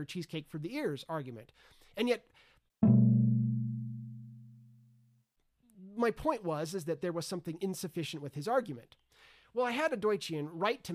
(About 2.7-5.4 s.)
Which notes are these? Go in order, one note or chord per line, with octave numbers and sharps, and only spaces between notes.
B2 G3 A3